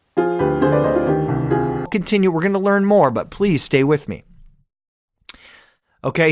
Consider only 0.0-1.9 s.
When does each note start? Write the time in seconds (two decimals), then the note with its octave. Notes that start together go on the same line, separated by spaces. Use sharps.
0.17 F3 F4 G#4
0.39 D2 G4 B4
0.61 D3 G#4 C5
0.72 B4 D5
0.84 D2 C5 D#5
0.95 F4
1.07 D#3 G4
1.28 C2
1.51 C3 F4 G#4